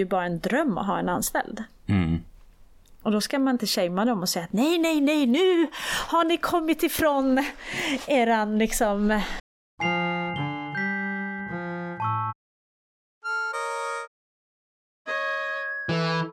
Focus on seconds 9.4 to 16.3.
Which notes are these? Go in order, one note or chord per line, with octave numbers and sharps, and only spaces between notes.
F3 G#5 C7 F7
D3 G7
G3 G6 B6
F3
A2 A5 C#6 E6
A4 F6
A#4 C#5 D#5
C#5 D#5 G#6
E3 A4